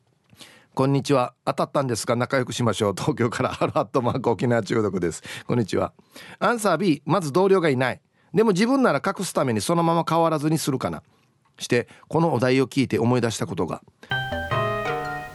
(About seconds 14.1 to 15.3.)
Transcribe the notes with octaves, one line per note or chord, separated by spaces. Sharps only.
C3 G5
E2 D5
A#2 C#3 G#3 F#4 D#5 E5 C6
D3 G4 A#4 F#5
F6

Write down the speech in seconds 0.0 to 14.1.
こんにちは。当たったんですが仲良くしましょう。東京からハロハットマーク沖縄中毒です。こんにちは。アンサー B まず同僚がいない。でも自分なら隠すためにそのまま変わらずにするかな。してこのお題を聞いて思い出したことが。